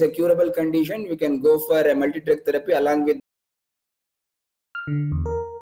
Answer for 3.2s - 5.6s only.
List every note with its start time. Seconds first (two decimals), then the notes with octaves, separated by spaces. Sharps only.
4.75 F6
4.87 D3
5.12 E2
5.26 A#4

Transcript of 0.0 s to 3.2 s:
a curable condition. We can go for a multi-drug therapy along with